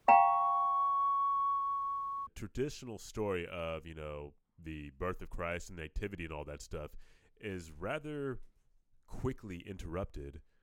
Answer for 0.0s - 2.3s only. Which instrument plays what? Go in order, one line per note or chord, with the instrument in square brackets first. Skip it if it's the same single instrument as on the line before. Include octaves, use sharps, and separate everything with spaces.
[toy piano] F5 G5 A#5 [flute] C#6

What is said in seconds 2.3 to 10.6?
traditional story of you know the birth of Christ and nativity and all that stuff is rather quickly interrupted